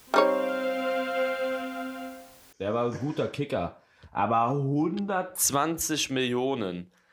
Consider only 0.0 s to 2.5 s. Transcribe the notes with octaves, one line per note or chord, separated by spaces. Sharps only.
G3 C4 D#4 C5 C#5 F5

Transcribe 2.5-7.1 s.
Der war ein guter Kicker. Aber 120 Millionen.